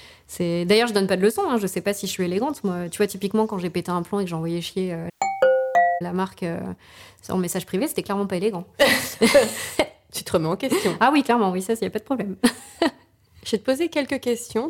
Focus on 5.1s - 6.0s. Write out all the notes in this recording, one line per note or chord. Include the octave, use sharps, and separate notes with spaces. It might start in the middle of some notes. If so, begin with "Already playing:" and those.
G5
C5
F5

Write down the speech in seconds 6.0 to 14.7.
la marque euh, en message privé, c'était clairement pas élégant. Tu te remets en question. Ah oui clairement oui ça y a pas de problème. Je vais te poser quelques questions.